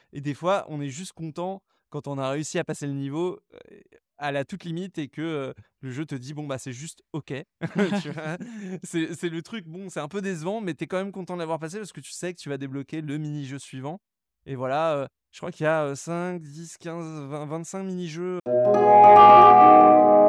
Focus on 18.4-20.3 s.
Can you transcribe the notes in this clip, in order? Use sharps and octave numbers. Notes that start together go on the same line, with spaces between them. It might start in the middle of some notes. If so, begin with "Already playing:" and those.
B2
G#3
G#4
B2
G#3 G#4
G4
B2
F#4
G#3 G4
D#3
G#3
D#3